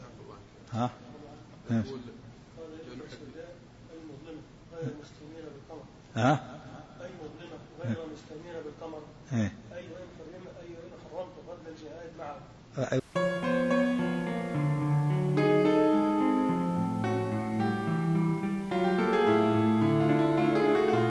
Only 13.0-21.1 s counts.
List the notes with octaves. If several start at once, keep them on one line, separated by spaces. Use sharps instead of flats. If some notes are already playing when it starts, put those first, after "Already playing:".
F3 C#5
B3 C5
B3 C#5
F3
A#3
D3
D3
F#3
D#4 G#4
D#4 A4
G#3
C4
F3
A2
C#4 F#4
A2
G3 G4
E3
G3
G3
F#3 F4
G4
A#3 A4
G#4
A2 E4
A2
D3 E4
F4
D4
E4
A3 F4
G#4
A3
F#4
F#4
A#2 F4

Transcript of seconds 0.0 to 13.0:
ها؟ ها؟ ها؟ أي مظلمة غير مستميرة بالقمر؟ أي وإن حرمت أي وإن حرمت فضل الجهاد معه؟ أي